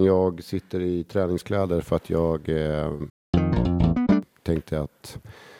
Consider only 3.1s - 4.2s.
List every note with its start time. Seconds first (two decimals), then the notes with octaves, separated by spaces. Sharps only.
3.33 F2 D#3
3.52 A#1 A#2
3.65 F2
3.80 A1 E2
3.96 B3
4.09 G3 A3 C#4 D4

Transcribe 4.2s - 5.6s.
tänkte att